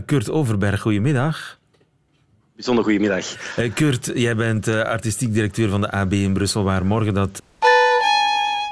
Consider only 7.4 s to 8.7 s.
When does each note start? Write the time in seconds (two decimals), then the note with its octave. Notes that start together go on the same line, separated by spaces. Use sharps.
7.62 B4 A5 A#5 A6
8.02 G#5